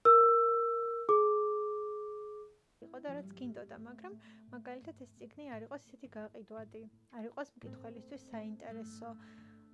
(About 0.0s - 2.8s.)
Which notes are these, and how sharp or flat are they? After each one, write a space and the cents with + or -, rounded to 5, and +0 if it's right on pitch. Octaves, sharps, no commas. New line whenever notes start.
A#4 +0 E6 +15
G#4 +25 D6 +0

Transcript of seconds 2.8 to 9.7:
იყო და რაც გინდოდა, მაგრამ მაგალითად ეს ციგნი არ იყოს ისეთი გაყიდვადი, არ იყოს მკითხველისთვის საინტერესო.